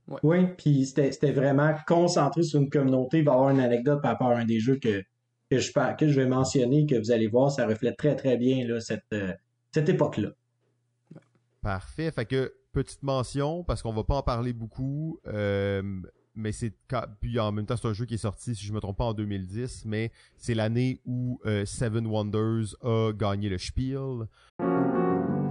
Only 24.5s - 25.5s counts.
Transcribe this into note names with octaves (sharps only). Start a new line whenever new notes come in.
F3 A#3 C#4 F#4
C3
F3 A#3 C#4 F#4
G2
D3 G3 B3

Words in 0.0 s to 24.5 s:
Oui, puis c'était, c'était vraiment concentré sur une communauté. Il va y avoir une anecdote par rapport à un des jeux que, que, je, que je vais mentionner, que vous allez voir, ça reflète très très bien là, cette, euh, cette époque-là. Parfait. Fait que, petite mention, parce qu'on va pas en parler beaucoup, euh, mais c'est puis en même temps c'est un jeu qui est sorti si je me trompe pas en 2010 mais c'est l'année où euh, Seven Wonders a gagné le Spiel